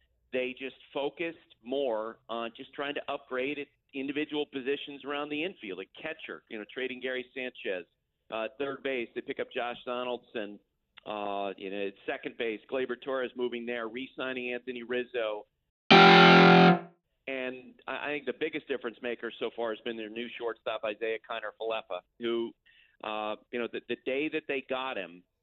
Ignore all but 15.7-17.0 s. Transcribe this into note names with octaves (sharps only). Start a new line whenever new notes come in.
F3 G4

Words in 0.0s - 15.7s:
They just focused more on just trying to upgrade it individual positions around the infield, like catcher, you know, trading Gary Sanchez. Uh, third base, they pick up Josh Donaldson. Uh, you know, second base, Gleyber Torres moving there, re-signing Anthony Rizzo.